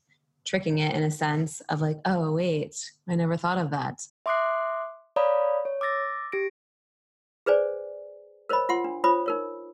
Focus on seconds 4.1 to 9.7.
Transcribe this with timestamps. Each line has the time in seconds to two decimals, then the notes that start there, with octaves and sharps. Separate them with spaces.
4.26 E5 C6 D6 D#6 F#6 C7
5.16 C#5 D5 F5 A#5 B5 D#6
5.65 C#5
5.81 D6 E6 A6 A#6
6.32 G4 A#6 D7
7.46 G#4 B4 C5 D5 G#5
8.49 A#4 C5 C#5 D#5 B5
8.69 F4 F#5 C6
8.84 D4
9.04 F4 C5 C#5 B5 D#6
9.26 D#4 A#4 C#5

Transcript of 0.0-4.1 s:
tricking it in a sense of like, oh, wait, I never thought of that.